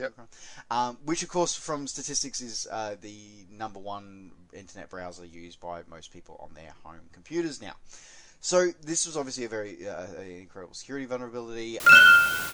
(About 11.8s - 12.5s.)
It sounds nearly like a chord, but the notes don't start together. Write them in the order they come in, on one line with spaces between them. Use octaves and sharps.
F6 E7 F#6 G7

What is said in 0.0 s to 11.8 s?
Yeah. Google Chrome. Um, which of course, from statistics, is uh, the number one internet browser used by most people on their home computers now. So this was obviously a very uh, incredible security vulnerability.